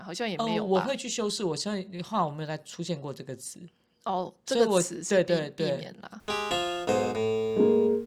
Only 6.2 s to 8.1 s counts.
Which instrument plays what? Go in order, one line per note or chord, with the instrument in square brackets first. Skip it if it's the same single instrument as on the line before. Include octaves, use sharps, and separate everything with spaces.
[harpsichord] G#3 G4
F3 F4 E5
B1 G#2 C5
A2
[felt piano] G#3 A#3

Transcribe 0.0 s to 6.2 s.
好像也没有、哦。我会去修饰。我现在话我没有再出现过这个词。哦，这个词是避避免啦。